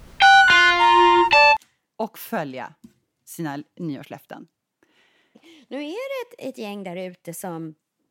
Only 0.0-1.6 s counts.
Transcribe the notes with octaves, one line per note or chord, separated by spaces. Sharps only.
G5 F#6
F4
A#5
D5 A5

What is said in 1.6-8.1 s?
och följa sina nyårslöften. Nu är det ett, ett gäng där ute som